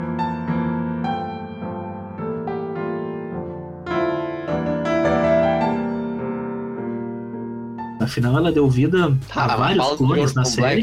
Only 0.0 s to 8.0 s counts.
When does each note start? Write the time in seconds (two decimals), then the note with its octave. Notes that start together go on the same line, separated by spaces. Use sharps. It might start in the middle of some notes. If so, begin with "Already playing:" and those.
Already playing: F2 E3 A#3
0.19 A5
0.48 F2 E3 A#3
1.04 G2 F3 A3 G5
1.62 G2 F3 A3
2.18 A2 E3 G3 A#3 A4
2.47 G4
2.75 A2 E3 G3 A#3 F4
3.32 F2 D3 F3
3.86 F4
3.90 F2 D3 F3 E4
4.48 E2 E3 G3 A#3 D4
4.66 D4
4.85 E4
5.04 E2 E3 G3 A#3 D5
5.24 E5
5.43 G5
5.61 C3 G3 A#3 A5
6.19 C3 G3 A#3
6.76 A#2 G3 A#3
7.33 A#2 G3 A#3
7.78 A5